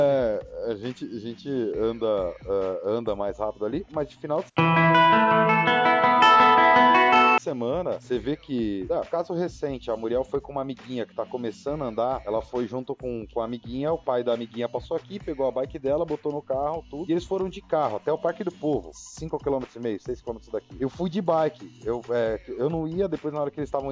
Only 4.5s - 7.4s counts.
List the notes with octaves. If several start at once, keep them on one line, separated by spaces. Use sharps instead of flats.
E3
E4
B4
A3
E3
A4
B3
E4
B3
A4
B3
E4
B3
F#4
A4